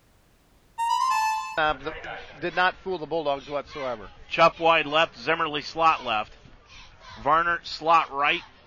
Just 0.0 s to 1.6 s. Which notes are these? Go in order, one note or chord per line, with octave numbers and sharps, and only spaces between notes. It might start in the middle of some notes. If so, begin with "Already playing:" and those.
A#5
B5
C6
A5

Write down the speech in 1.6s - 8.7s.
Uh, the, did not fool the Bulldogs whatsoever. Chupp wide left, Zimmerly slot left. Varner slot right.